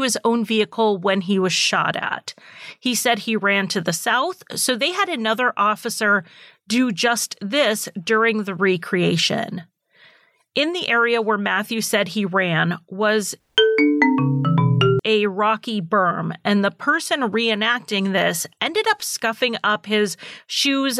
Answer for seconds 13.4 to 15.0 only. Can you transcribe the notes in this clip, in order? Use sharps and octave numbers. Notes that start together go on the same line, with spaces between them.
A4
D4
C4
C#3
E3
B2
G4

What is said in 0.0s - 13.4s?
his own vehicle when he was shot at. He said he ran to the south, so they had another officer do just this during the recreation. In the area where Matthew said he ran was